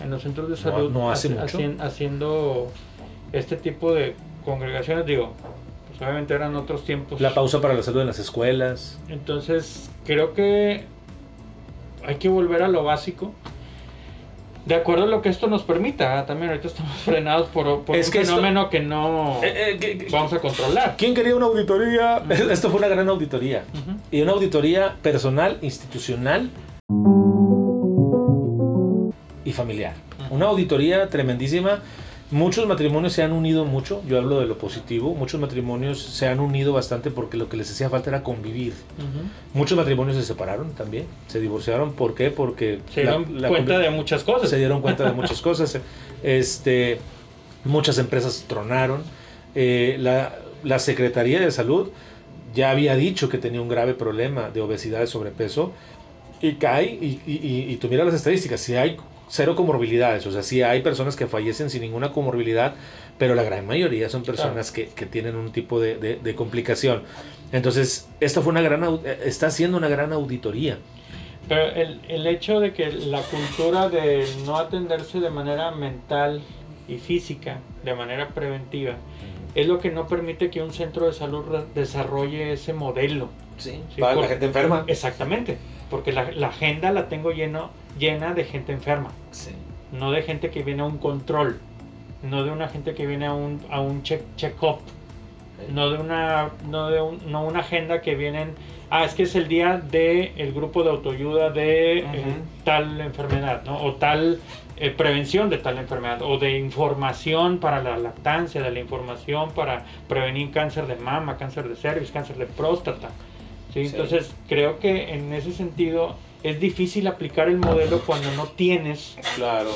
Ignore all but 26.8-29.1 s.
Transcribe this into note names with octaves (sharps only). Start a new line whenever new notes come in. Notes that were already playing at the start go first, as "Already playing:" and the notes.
G#2
G3
G#2
G3
B3
B3
F#3
C#3
B3
C#3
A#2
C4
F#3
A3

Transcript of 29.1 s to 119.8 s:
y familiar. Una auditoría tremendísima. Muchos matrimonios se han unido mucho, yo hablo de lo positivo, muchos matrimonios se han unido bastante porque lo que les hacía falta era convivir. Muchos matrimonios se separaron también, se divorciaron, ¿por qué? Porque Se dieron la cuenta de muchas cosas. se dieron cuenta de muchas cosas. Este, muchas empresas tronaron. Eh, la, la Secretaría de Salud ya había dicho que tenía un grave problema de obesidad y sobrepeso y cae y, y- y- y tú miras las estadísticas, si hay cero comorbilidades, o sea, sí hay personas que fallecen sin ninguna comorbilidad, pero la gran mayoría son personas que, que tienen un tipo de, de- de complicación. Entonces, esta fue una gran, eh, está haciendo una gran auditoría. Pero el, el hecho de que la cultura de no atenderse de manera mental y física, de manera preventiva, es lo que no permite que un centro de salud desarrolle ese modelo. Sí, Sí, para la gente enferma. Exactamente, porque la, la agenda la tengo lleno, llena de gente enferma, Sí. no de gente que viene a un control, no de una gente que viene a un, a un check, check-up, no de una no de un- no una agenda que vienen ah es que es el día de el grupo de autoayuda de eh, tal enfermedad no o tal eh, prevención de tal enfermedad o de información para la lactancia de la información para prevenir cáncer de mama cáncer de cervix cáncer de próstata ¿sí? Sí. entonces creo que en ese sentido es difícil aplicar el modelo cuando no tienes Claro.